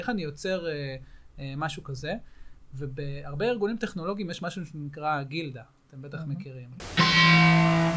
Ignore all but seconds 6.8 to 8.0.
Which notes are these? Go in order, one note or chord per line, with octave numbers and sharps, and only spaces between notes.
E3 C6